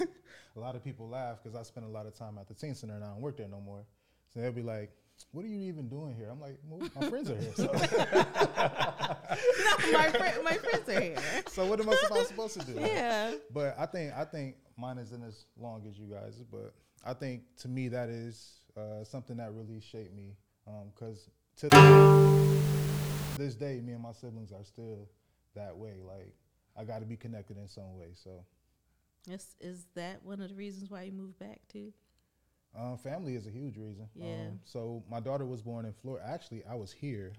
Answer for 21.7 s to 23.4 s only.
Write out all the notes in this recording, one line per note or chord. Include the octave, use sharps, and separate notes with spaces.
D3 G3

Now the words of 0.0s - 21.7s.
a lot of people laugh because I spend a lot of time at the teen center and I don't work there no more. So they'll be like, "What are you even doing here?" I'm like, well, "My friends are here." So. no, my fr- my friends are here. So what am I supposed to do? Yeah. But I think I think mine isn't as long as you guys, but I think to me that is uh, something that really shaped me because um, to